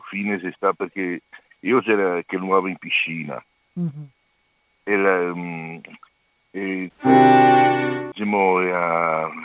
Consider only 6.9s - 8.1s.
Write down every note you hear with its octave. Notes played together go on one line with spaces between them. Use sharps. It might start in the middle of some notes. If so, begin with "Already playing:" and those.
C3 D#3 C4 D4 E4 F#4